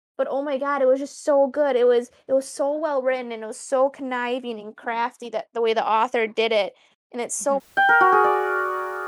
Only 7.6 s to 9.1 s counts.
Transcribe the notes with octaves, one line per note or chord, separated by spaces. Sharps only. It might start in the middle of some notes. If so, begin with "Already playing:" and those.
G5
A#4
F#4
G#4
D5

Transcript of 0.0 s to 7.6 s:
but oh my god it was just so good it was it was so well written and it was so conniving and crafty that the way the author did it and it's so Mhm.